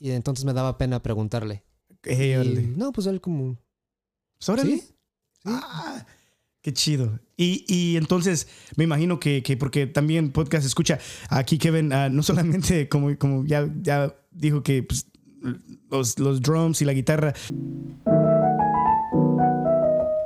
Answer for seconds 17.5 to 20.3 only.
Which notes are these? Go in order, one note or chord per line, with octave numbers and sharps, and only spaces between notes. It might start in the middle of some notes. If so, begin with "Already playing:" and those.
Already playing: C#3 E3 B3
D#3 F#3 A3 E5
E5
F#5
G#5
B5
A5
D#3 F#3 B3
F#5
E5
D#5
D#5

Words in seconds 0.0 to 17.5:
Y entonces me daba pena preguntarle. ¡Ey! Y, órale. no, pues él como, Pues, órale. ¿sí? Ah, qué chido. Y, y entonces me imagino que, que porque también podcast escucha aquí Kevin, ah, no solamente como, como ya, ya dijo que pues, los, los drums y la guitarra,